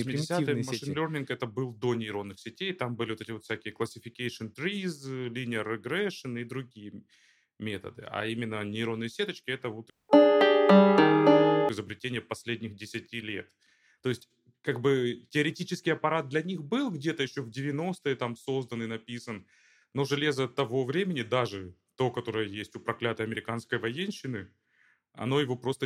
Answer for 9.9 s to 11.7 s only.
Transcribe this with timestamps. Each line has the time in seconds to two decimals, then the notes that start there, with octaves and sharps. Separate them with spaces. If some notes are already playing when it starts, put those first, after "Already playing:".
10.12 D4 G#4
10.41 G4
10.69 G3
10.98 D#3
11.27 D4